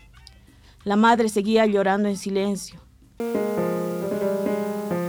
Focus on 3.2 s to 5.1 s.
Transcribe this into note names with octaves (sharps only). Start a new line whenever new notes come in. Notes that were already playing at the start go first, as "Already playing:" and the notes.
Already playing: A#3
G#3
F3
G3
G#3
G3
G#3
F3